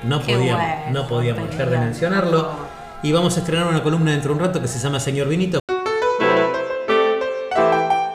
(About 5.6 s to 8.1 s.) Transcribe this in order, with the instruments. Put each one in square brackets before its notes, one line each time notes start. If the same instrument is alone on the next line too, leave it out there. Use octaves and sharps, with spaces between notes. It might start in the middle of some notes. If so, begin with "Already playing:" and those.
[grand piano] F#4
A4
B4
[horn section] C3 F#3 A3 E4 [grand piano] B4
[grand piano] C5
B4
C5
C5
[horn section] A3 C4 G4 D5 [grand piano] A4
[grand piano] C5
F#5
[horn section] E3 A3 E4 G4 C5 [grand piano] E5
[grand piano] G5
G5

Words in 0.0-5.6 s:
No Qué podíamos, bueno, no podíamos dejar de mencionarlo. Y vamos a estrenar una columna dentro de un rato que se llama Señor Vinito.